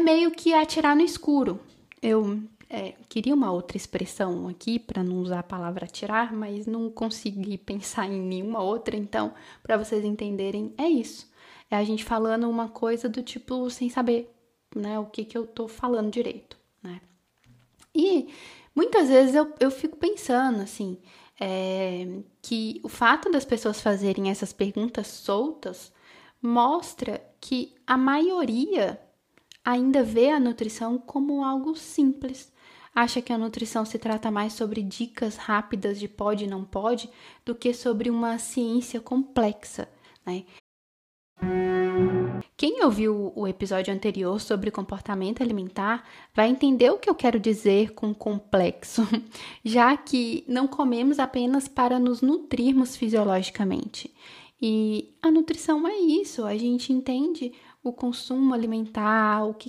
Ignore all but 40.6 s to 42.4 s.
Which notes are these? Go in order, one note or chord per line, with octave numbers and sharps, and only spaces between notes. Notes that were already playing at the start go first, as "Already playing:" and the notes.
F#3 F#4
B2 G3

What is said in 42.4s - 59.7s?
Quem ouviu o episódio anterior sobre comportamento alimentar vai entender o que eu quero dizer com complexo, já que não comemos apenas para nos nutrirmos fisiologicamente. E a nutrição é isso, a gente entende o consumo alimentar, o que